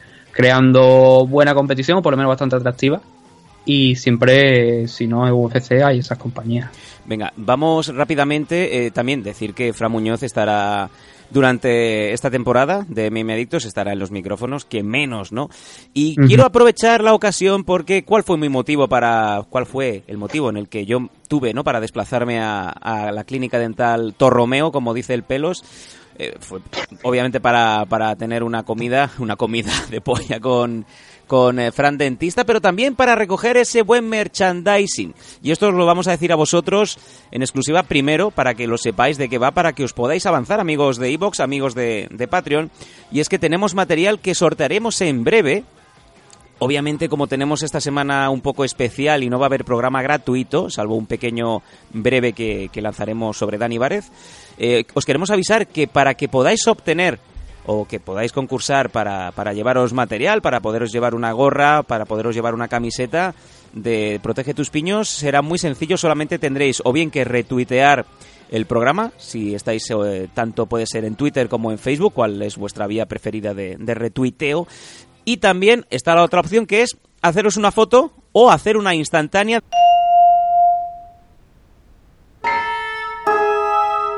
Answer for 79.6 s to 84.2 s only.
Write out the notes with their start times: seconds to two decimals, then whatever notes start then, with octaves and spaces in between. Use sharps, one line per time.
79.72 F5
82.44 A4 A#5 C7
83.27 G#4 E5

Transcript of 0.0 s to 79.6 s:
creando buena competición, o por lo menos bastante atractiva, y siempre, si no es UFC, hay esas compañías. Venga, vamos rápidamente. Eh, también decir que Fra Muñoz estará durante esta temporada de Meme Adictos, estará en los micrófonos, que menos, ¿no? Y uh -huh. quiero aprovechar la ocasión porque ¿cuál fue mi motivo para, cuál fue el motivo en el que yo tuve, ¿no? Para desplazarme a, a la clínica dental Torromeo, como dice el Pelos. Eh, fue obviamente para, para tener una comida, una comida de polla con con eh, Fran Dentista, pero también para recoger ese buen merchandising. Y esto os lo vamos a decir a vosotros en exclusiva primero, para que lo sepáis de qué va, para que os podáis avanzar, amigos de Evox, amigos de, Patreon. Y es que tenemos material que sortearemos en breve, Obviamente, como tenemos esta semana un poco especial y no va a haber programa gratuito, salvo un pequeño breve que, que lanzaremos sobre Dani Várez, eh, os queremos avisar que para que podáis obtener o que podáis concursar para, para llevaros material, para poderos llevar una gorra, para poderos llevar una camiseta de Protege tus piños, será muy sencillo, solamente tendréis o bien que retuitear el programa, si estáis eh, tanto puede ser en Twitter como en Facebook, cuál es vuestra vía preferida de, de retuiteo, y también está la otra opción que es haceros una foto o hacer una instantánea